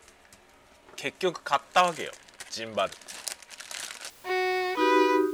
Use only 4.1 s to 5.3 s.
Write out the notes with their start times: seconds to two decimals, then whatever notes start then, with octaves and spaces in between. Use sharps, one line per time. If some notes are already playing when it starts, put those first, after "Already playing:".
4.26 F#4
4.77 D#4 F#4 G4 B4